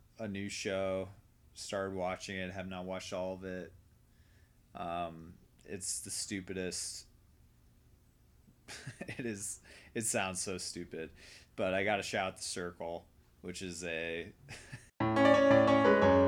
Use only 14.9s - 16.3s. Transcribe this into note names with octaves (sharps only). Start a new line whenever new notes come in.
A2
C#4
D5
C#4 C#5
A2 D5
C#4 C#5
G#3 B4
F#2 C#5